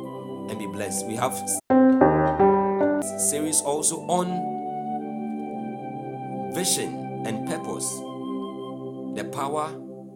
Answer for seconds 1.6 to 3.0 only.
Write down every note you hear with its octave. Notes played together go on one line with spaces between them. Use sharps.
C4
D#2
G3
D4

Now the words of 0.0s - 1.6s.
and be blessed. We have